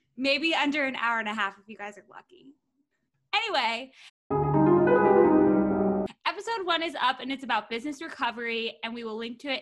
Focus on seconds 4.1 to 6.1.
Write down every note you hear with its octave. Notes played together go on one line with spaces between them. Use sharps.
D2 G#4
G#4
G3 D#4
F4
B1
B4
G#4
G#3 G4
F4
C2 D#4
G3
B1